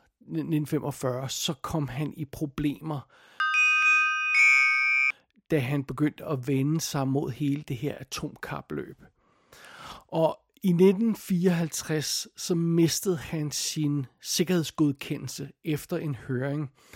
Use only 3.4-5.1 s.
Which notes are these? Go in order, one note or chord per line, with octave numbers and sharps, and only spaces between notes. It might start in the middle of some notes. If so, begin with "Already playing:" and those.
Already playing: D#6 G6
D#7
D#7
C#7
D7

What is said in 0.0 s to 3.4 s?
1945, så kom han i problemer,